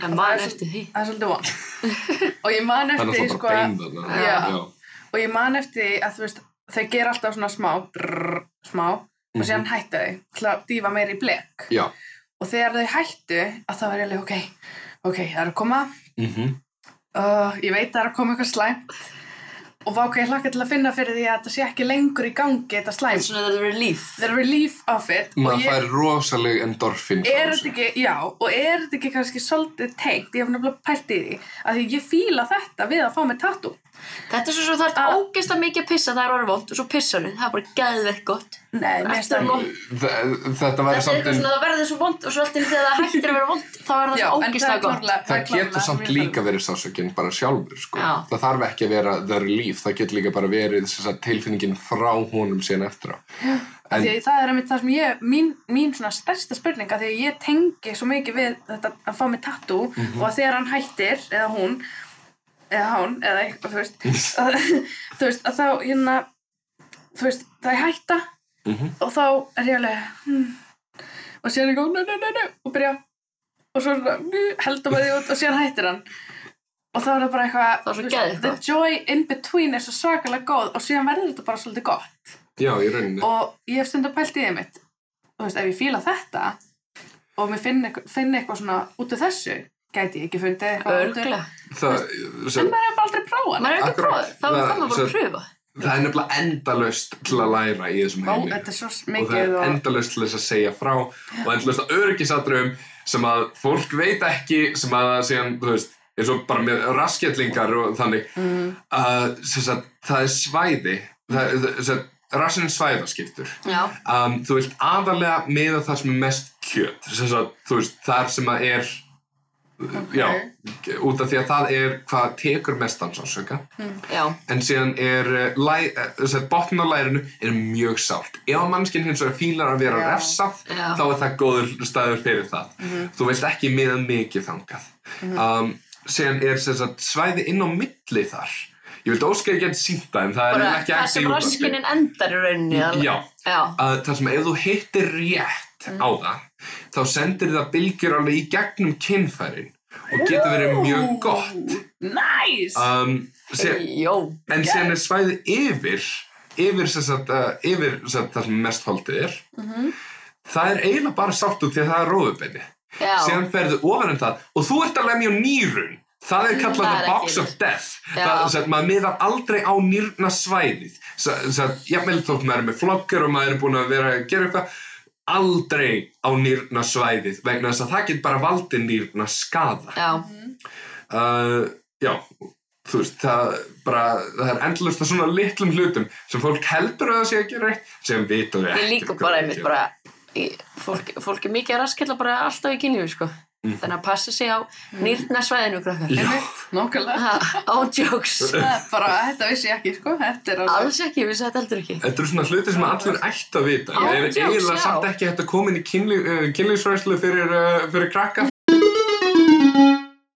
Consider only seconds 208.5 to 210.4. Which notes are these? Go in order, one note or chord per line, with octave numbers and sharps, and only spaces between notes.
E4
G#4
A4
G#4
F#4
E4
D#4
C#4
C#4